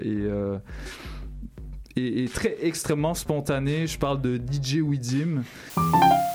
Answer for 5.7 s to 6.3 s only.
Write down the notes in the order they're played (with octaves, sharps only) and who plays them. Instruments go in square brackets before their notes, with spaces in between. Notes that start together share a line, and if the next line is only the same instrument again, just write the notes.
[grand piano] E2 D6
C#3 F3 A5
G5
F5